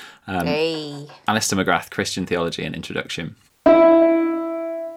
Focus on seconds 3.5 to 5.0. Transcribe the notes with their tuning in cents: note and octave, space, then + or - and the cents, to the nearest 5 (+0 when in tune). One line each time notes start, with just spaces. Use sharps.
E4 +5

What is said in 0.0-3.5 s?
um, hey, Alister McGrath, Christian Theology and Introduction.